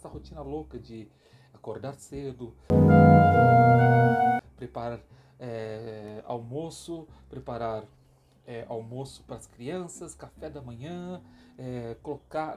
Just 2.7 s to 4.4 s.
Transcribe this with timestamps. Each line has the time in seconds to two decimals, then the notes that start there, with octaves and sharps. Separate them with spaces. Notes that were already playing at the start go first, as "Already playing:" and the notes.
Already playing: F#2 D#3 G#3 B3
2.89 F5
3.33 B2 A#3 F5
3.79 F#5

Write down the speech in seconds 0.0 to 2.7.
essa rotina louca de acordar cedo,